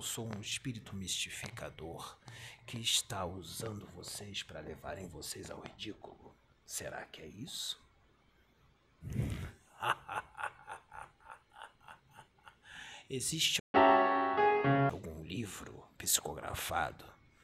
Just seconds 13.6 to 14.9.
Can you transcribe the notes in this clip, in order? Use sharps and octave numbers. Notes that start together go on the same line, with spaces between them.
C#4 F#4 G4 E5 A5 A#5
G#4 G#5
C#3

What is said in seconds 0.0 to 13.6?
sou um espírito mistificador que está usando vocês para levarem vocês ao ridículo? Será que é isso? Existe